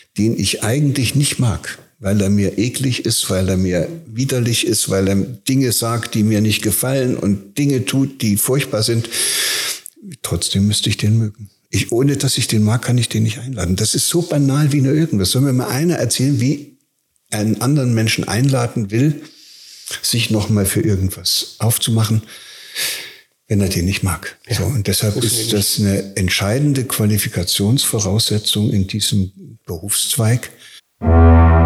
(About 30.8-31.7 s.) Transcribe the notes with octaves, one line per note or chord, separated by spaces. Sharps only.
E2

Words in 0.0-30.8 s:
den ich eigentlich nicht mag, weil er mir eklig ist, weil er mir widerlich ist, weil er Dinge sagt, die mir nicht gefallen und Dinge tut, die furchtbar sind. Trotzdem müsste ich den mögen. Ich, ohne dass ich den mag, kann ich den nicht einladen. Das ist so banal wie nur irgendwas. Soll mir mal einer erzählen, wie einen anderen Menschen einladen will, sich nochmal für irgendwas aufzumachen, wenn er den nicht mag. Ja, so, und deshalb ist das eine entscheidende Qualifikationsvoraussetzung in diesem Berufszweig,